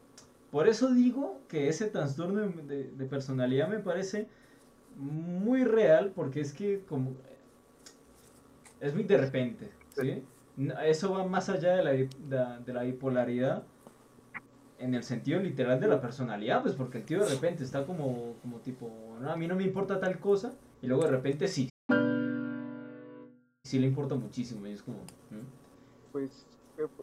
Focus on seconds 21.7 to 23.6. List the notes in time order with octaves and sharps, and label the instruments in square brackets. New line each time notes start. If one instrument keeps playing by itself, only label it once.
[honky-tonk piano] B2 D3 B4 D5 F6 G6